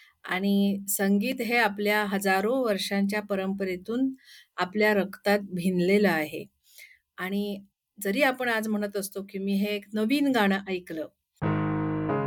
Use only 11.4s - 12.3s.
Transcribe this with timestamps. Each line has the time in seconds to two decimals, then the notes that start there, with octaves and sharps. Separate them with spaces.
11.42 G#1 G#2 D#3
12.09 C#3 G#3